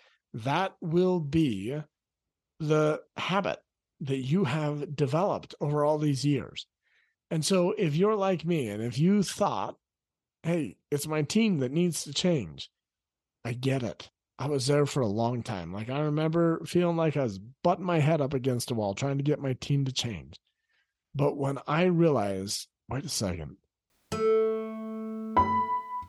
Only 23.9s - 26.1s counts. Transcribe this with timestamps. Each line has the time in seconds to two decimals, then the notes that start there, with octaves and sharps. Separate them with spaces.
24.12 A3
25.37 B5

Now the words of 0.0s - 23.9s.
That will be the habit that you have developed over all these years. And so if you're like me and if you thought, hey, it's my team that needs to change, I get it. I was there for a long time. Like I remember feeling like I was butting my head up against a wall trying to get my team to change. But when I realized, wait a second,